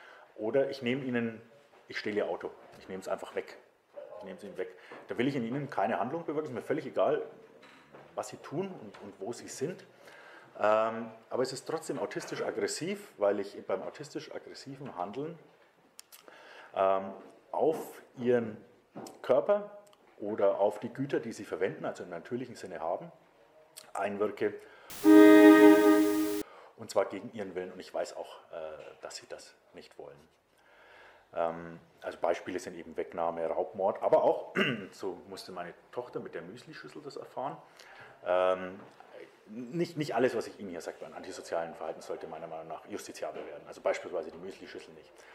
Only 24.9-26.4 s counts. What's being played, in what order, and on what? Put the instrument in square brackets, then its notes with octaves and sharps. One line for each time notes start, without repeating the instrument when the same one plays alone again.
[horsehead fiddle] D#4 G#4